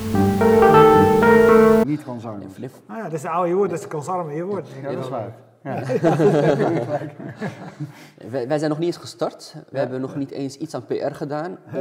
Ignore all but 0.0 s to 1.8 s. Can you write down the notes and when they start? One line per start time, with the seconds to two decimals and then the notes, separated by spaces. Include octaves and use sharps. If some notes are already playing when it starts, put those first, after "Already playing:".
Already playing: G2 A3
0.14 G2 G4
0.41 A3 A#4
0.53 A4
0.62 G4
0.69 D#3
0.74 A4
0.96 G2
1.22 A3 A#4
1.49 A3